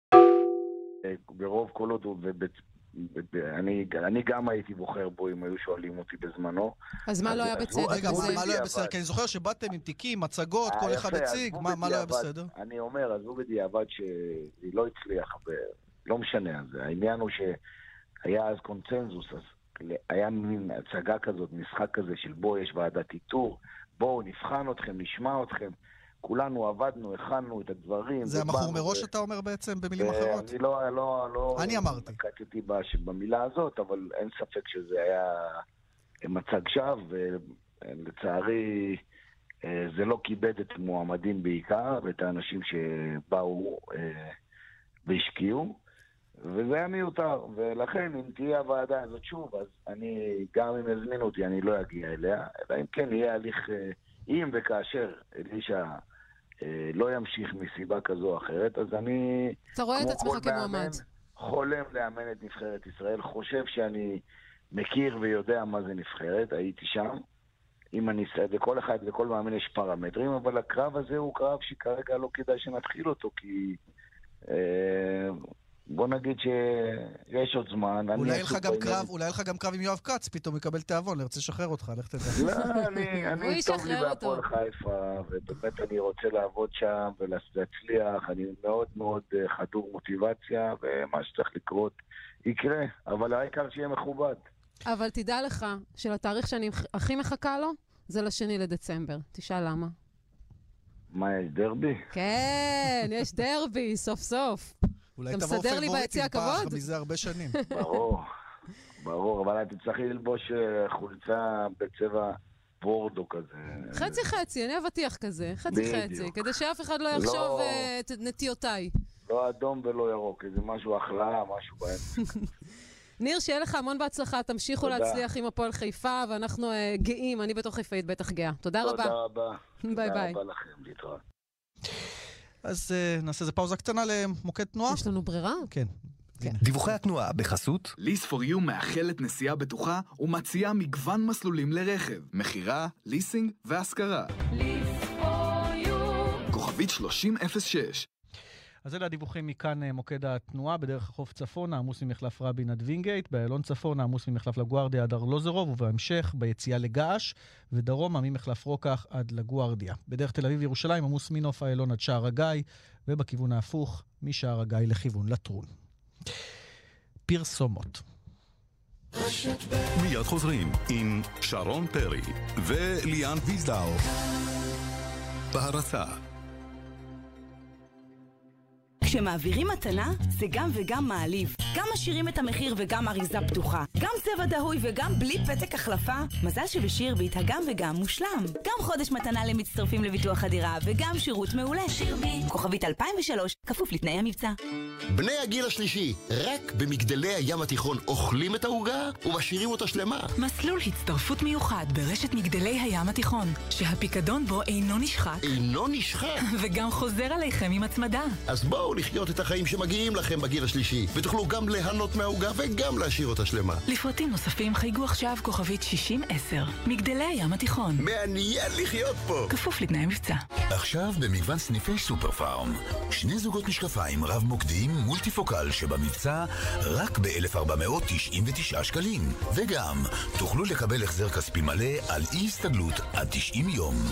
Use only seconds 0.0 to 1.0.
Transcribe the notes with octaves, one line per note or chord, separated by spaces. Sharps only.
F4 G4 B4 F#5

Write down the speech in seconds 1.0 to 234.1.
ברוב קולות, ואני אני גם הייתי בוחר בו אם היו שואלים אותי בזמנו. אז מה לא היה בצדק רגע, מה- לא היה. בסדר? כי אני זוכר שבאתם עם תיקים, מצגות, כל אה, אחד יפה, הציג, מה מה לא היה. בסדר? אני אומר, עזבו בדיעבד שהיא לא הצליח, ב... לא משנה, אז העניין הוא שהיה אז קונצנזוס, אז היה מין הצגה כזאת, משחק כזה של בוא, יש ועדת איתור, בואו נבחן אתכם, נשמע אתכם. כולנו עבדנו, הכנו את הדברים. זה המכור מראש ו- אתה אומר בעצם, במילים אה, אחרות? אני לא, לא, לא... אני אמרתי. נקטתי במילה הזאת, אבל אין ספק שזה היה מצג שווא, ולצערי אה, זה לא כיבד את המועמדים בעיקר, ואת האנשים שבאו אה, והשקיעו, וזה היה מיותר. ולכן, אם תהיה הוועדה הזאת שוב, אז אני, גם אם יזמינו אותי, אני לא אגיע אליה, אלא אם כן יהיה הליך, אה, אם וכאשר אלישע... אה, לא ימשיך מסיבה כזו או אחרת, אז אני... אתה רואה את עצמך כמועמד. חולם לאמן את נבחרת ישראל, חושב שאני מכיר ויודע מה זה נבחרת, הייתי שם. אם אני אסתכל, לכל אחד, לכל מאמן יש פרמטרים, אבל הקרב הזה הוא קרב שכרגע לא כדאי שנתחיל אותו, כי אה, בוא נגיד שיש עוד זמן. אולי יהיה לך גם קרב, אולי יהיה לך גם קרב עם יואב כץ, פתאום יקבל תיאבון, ירצה לשחרר אותך, לך תדע. לא, אני, אני טוב לי. בהפועל חיפה, ובאמת אני רוצה לעבוד שם ולהצליח, אני מאוד מאוד אה, חדור מוטיבציה, ומה שצריך לקרות יקרה, אבל העיקר שיהיה מכובד. אבל תדע לך שלתאריך שאני הכי מחכה לו, זה לשני לדצמבר. תשאל למה. מה, יש דרבי? כן, יש דרבי, סוף סוף. אולי אתה תבוא מסדר לי פייבוריטים ביציע פעם? מזה הרבה שנים. ברור, ברור, אבל את תצטרכי ללבוש אה, חולצה בצבע בורדו כזה. חצי חצי, אני אבטיח כזה, חצי חצי. כדי שאף אחד לא לא. יחשוב אה, את נטיותיי. לא אדום ולא ירוק, איזה משהו החלאה, משהו באמצע. ניר, שיהיה לך המון בהצלחה, תמשיכו תודה. להצליח עם הפועל חיפה, ואנחנו אה, גאים, אני בתור חיפאית בטח גאה. תודה רבה. תודה רבה. ביי ביי. תודה רבה לכם, להתראות. אז אה, נעשה איזה פאוזה קטנה למוקד תנועה? יש לנו ברירה? כן. דיווחי התנועה בחסות Lease4U מאחלת נסיעה בטוחה ומציעה מגוון מסלולים לרכב, מכירה, ליסינג והשכרה. כוכבית 3006 אז אלה הדיווחים מכאן אה, מוקד התנועה, בדרך החוף צפון, העמוס ממחלף רבין עד וינגייט, באיילון צפון, העמוס ממחלף לגוארדיה עד ארלוזרוב, ובהמשך ביציאה לגעש, ודרומה ממחלף רוקח עד לגוארדיה. בדרך תל אביב-ירושלים, עמוס מנוף איילון עד שער הגיא, ובכיוון ההפוך, משער הגיא לכיוון לטרון. פרסומות. מיד חוזרים עם שרון פרי וליאן ויזדאו. בהרצה כשמעבירים מתנה, זה גם וגם מעליב. גם משאירים את המחיר וגם אריזה פתוחה. גם צבע דהוי וגם בלי פתק החלפה. מזל שבשירביט הגם וגם מושלם. גם חודש מתנה למצטרפים לביטוח הדירה וגם שירות מעולה. שירביט. כוכבית 2003, כפוף לתנאי המבצע. בני הגיל השלישי, רק במגדלי הים התיכון אוכלים את העוגה ומשאירים אותה שלמה. מסלול הצטרפות מיוחד ברשת מגדלי הים התיכון, שהפיקדון בו אינו נשחק, אינו נשחק. וגם חוזר עליכם עם הצמדה. אז בואו לחיות את החיים שמגיעים לכם בגיל השלישי, ותוכלו גם ליהנות מהעוגה וגם להשאיר אותה שלמה. לפרטים נוספים חייגו עכשיו כוכבית 6010. מגדלי הים התיכון. מעניין לחיות פה! כפוף לתנאי מבצע. עכשיו במגוון סניפי סופר פארם. שני זוגות משקפיים רב מוקדים מולטיפוקל שבמבצע רק ב-1499 שקלים. וגם תוכלו לקבל החזר כספי מלא על אי הסתגלות עד 90 יום.